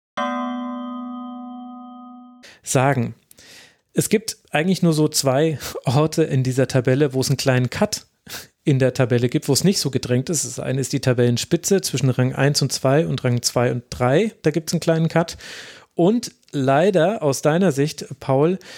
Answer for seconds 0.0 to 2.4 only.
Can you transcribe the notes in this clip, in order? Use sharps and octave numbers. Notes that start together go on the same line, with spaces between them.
A3 B3 F#5 D#6 G7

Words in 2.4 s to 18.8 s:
sagen. Es gibt eigentlich nur so zwei Orte in dieser Tabelle, wo es einen kleinen Cut in der Tabelle gibt, wo es nicht so gedrängt ist. Das eine ist die Tabellenspitze zwischen Rang 1 und 2 und Rang 2 und 3. Da gibt es einen kleinen Cut. Und leider aus deiner Sicht, Paul,